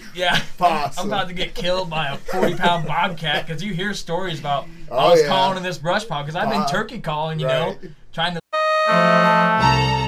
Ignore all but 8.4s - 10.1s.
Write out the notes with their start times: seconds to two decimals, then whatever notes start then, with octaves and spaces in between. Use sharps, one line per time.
8.53 D#5
8.87 F3 F#3 A3 C5 E5
9.22 A5
9.58 C2 A4 A#5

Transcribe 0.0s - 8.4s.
get, yeah, possum. I'm about to get killed by a 40 pound bobcat because you hear stories about I Oh, was yeah. calling in this brush pile because I've been Bob- turkey calling, you right. know, trying to